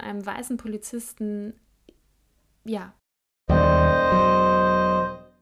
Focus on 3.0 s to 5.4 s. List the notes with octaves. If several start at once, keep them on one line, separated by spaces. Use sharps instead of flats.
E1 D#2 G3 C5 D5 D#5 G5
F#3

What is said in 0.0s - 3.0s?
einem weißen Polizisten ja,